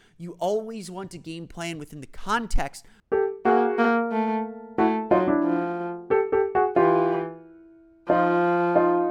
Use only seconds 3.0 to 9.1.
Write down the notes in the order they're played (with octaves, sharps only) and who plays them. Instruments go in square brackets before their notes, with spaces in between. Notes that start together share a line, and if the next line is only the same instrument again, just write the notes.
[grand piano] G4 A4
[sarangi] A#3 [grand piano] F#4 G#4
[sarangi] A#3
A3
[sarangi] A3 [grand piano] E4 F#4
[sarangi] F#3 [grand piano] D#4 F4
[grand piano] D4 E4
[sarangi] F3
[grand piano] G4 A4
G4 A4
F#4 G#4
[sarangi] E3 [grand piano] F4 G4
[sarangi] F3 [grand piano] D#4 F4
[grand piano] D#4 F4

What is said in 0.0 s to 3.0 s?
you always want to game plan within the context